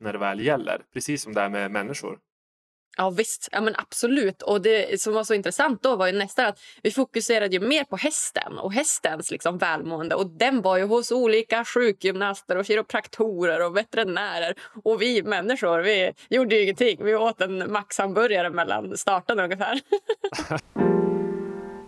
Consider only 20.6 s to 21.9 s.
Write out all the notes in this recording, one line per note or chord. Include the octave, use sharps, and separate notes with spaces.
F3 G3 G#3 A#3